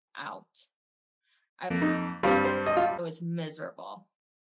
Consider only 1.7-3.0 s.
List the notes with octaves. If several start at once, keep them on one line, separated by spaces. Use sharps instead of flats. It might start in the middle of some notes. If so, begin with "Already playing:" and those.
Already playing: F2 A#3
D#4
G2 G3 C4 F4
C5
D#5
F4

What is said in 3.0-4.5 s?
was miserable.